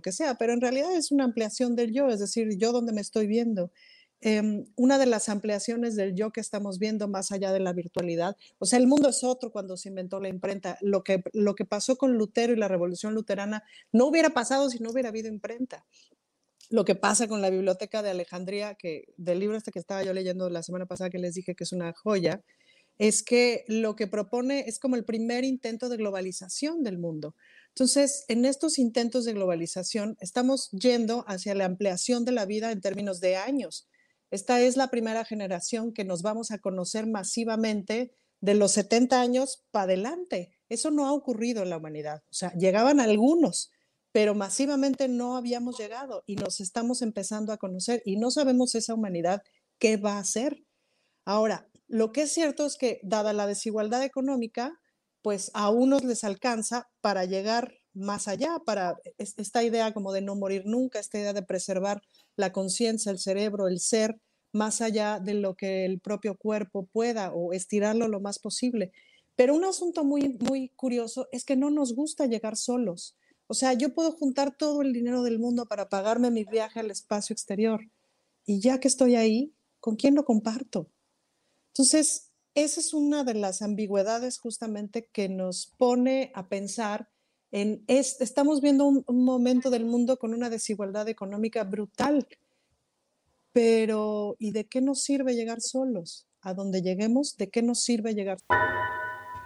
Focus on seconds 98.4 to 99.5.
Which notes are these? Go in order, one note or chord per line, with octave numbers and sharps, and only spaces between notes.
B5 F#6 A6 A#6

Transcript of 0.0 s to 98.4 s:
que sea, pero en realidad es una ampliación del yo, es decir, yo donde me estoy viendo. Em, una de las ampliaciones del yo que estamos viendo más allá de la virtualidad, o sea, el mundo es otro cuando se inventó la imprenta. Lo que, lo que pasó con Lutero y la revolución luterana no hubiera pasado si no hubiera habido imprenta lo que pasa con la biblioteca de Alejandría, que del libro este que estaba yo leyendo la semana pasada que les dije que es una joya, es que lo que propone es como el primer intento de globalización del mundo. Entonces, en estos intentos de globalización estamos yendo hacia la ampliación de la vida en términos de años. Esta es la primera generación que nos vamos a conocer masivamente de los 70 años para adelante. Eso no ha ocurrido en la humanidad. O sea, llegaban algunos, pero masivamente no habíamos llegado y nos estamos empezando a conocer y no sabemos esa humanidad qué va a hacer. Ahora, lo que es cierto es que dada la desigualdad económica, pues a unos les alcanza para llegar más allá, para esta idea como de no morir nunca, esta idea de preservar la conciencia, el cerebro, el ser, más allá de lo que el propio cuerpo pueda o estirarlo lo más posible. Pero un asunto muy, muy curioso es que no nos gusta llegar solos. O sea, yo puedo juntar todo el dinero del mundo para pagarme mi viaje al espacio exterior. Y ya que estoy ahí, ¿con quién lo comparto? Entonces, esa es una de las ambigüedades justamente que nos pone a pensar En estamos viendo un, momento del mundo con una desigualdad económica brutal. Pero, ¿y de qué nos sirve llegar solos? A donde lleguemos, ¿de qué nos sirve llegar